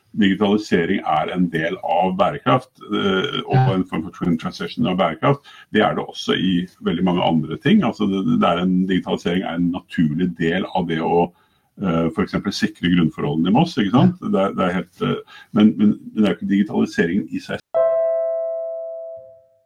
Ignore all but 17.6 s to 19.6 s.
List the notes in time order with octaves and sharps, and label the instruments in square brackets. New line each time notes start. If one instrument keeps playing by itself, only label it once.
[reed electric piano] C5 E5